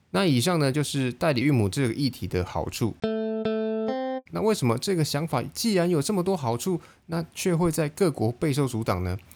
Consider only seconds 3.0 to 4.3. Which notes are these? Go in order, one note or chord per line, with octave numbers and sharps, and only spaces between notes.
A3
A3
C4